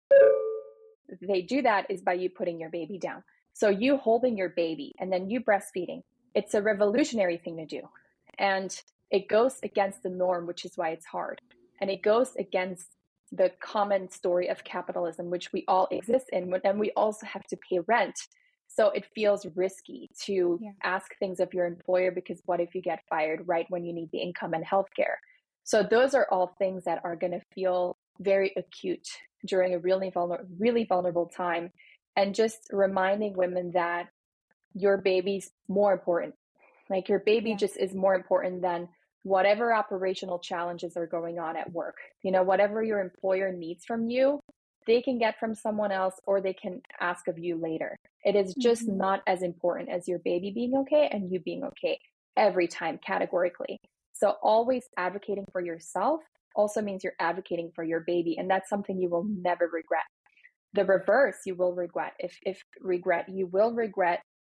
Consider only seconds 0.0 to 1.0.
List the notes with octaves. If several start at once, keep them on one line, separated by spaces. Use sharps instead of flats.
C#5
C5
A4